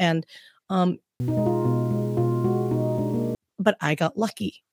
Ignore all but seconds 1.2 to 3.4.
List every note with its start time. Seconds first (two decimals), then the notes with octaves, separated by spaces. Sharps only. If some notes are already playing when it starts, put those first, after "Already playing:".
Already playing: B2
1.28 D#4
1.37 G#3
1.46 F4
1.64 B2
1.91 G#3
2.17 B2 F4
2.44 G#3 F#4
2.71 B2 D#4
2.98 G#3 D4
3.14 A#3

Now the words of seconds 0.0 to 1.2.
And um